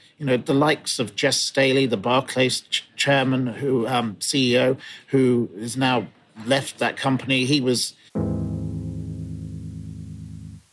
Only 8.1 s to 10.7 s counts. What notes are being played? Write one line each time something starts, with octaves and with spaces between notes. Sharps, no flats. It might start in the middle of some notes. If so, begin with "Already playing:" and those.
D#2 G#2 D#3 E3 G#3 C4